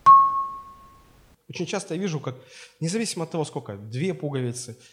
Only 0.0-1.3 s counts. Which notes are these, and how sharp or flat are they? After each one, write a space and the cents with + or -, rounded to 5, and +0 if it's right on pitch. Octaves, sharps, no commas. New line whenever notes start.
C#6 -25